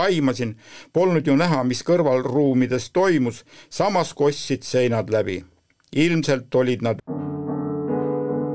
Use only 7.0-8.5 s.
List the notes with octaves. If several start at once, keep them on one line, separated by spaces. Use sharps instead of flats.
F#2 D3 A3
F#2 D3 A3
D3 G#3 B3
D3 G#3 B3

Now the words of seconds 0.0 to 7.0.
aimasin, polnud ju näha, mis kõrvalruumides toimus, samas kostsid seinad läbi. ilmselt olid nad